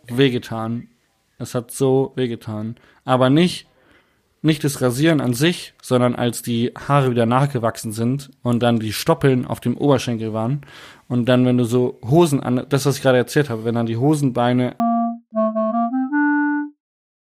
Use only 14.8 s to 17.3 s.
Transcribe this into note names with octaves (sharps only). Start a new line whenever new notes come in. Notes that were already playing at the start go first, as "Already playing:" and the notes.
Already playing: A#3
A3
A3
A#3
C4
D4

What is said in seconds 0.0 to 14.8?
wehgetan. Es hat so wehgetan. Aber nicht, nicht das Rasieren an sich, sondern als die Haare wieder nachgewachsen sind und dann die Stoppeln auf dem Oberschenkel waren. Und dann, wenn du so Hosen an, das, was ich gerade erzählt habe, wenn dann die Hosenbeine